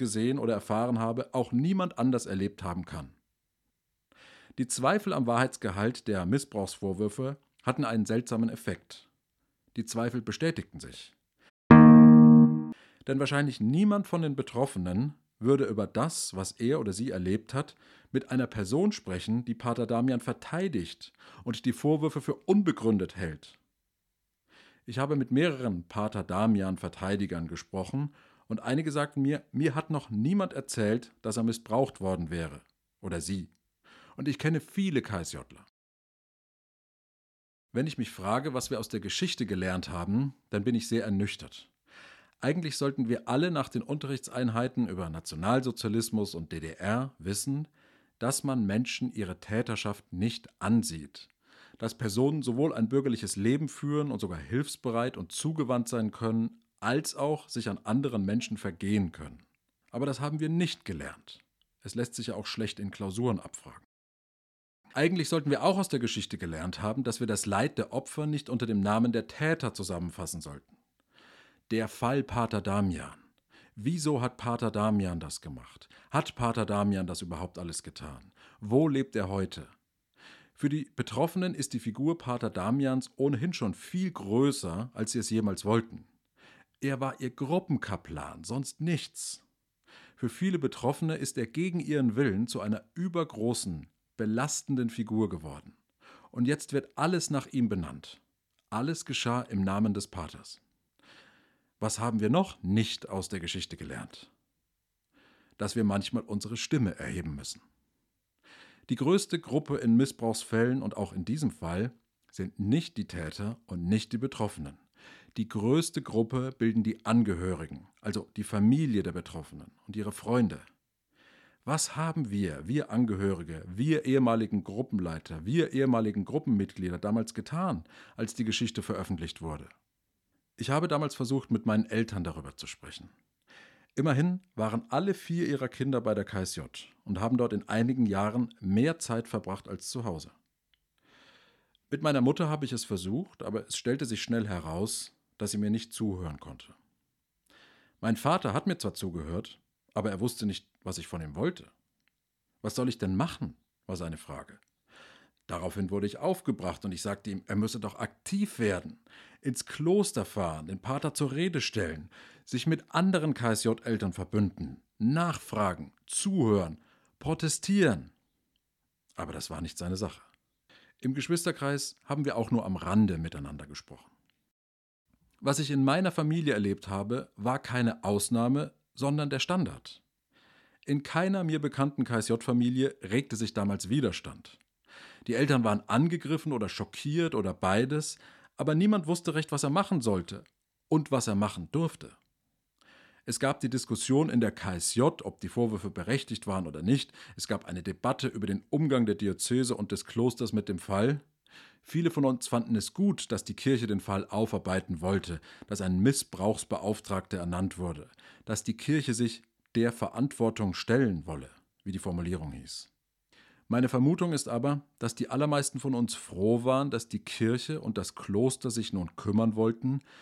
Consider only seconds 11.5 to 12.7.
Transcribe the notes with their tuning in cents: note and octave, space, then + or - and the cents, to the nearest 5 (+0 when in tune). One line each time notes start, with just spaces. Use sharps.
D#3 +0 A#3 +0